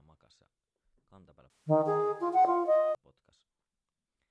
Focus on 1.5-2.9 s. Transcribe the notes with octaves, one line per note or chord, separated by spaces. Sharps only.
D#3
G#4
F4
F#5
F4
D#5